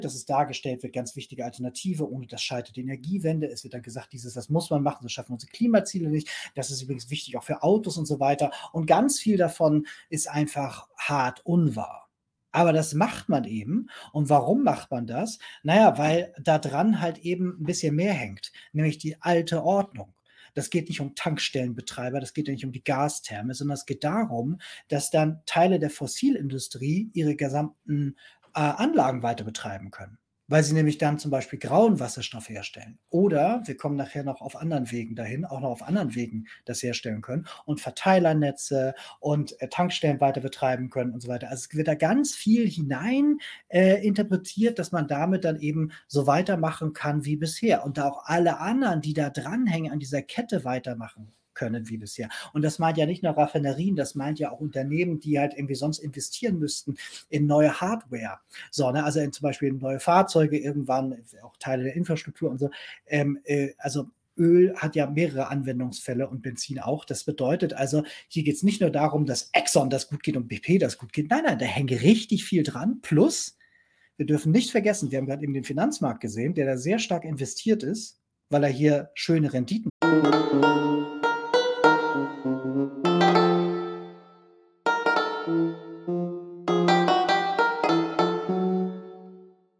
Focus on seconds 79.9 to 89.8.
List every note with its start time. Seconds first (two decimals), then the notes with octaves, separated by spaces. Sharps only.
80.02 E3 A#4
80.12 D#3
80.22 D3 G#4
80.31 D#3 A4
80.52 C#3
80.63 D3 A#4
81.23 A#4
81.54 B4
81.84 D#3 A#4
82.14 C#3
82.45 C3
82.64 C3
82.74 C#3
83.04 F3 A4
83.21 G4
83.28 G#4
83.35 A4
84.86 A#4
85.06 A#4
85.16 A4
85.47 E3
86.08 F3
86.68 F3 G#4
86.88 G4
87.08 F#4
87.29 G4
87.59 A#4
87.84 G#4
87.89 E3 A4
88.19 F3 A4
88.49 F#3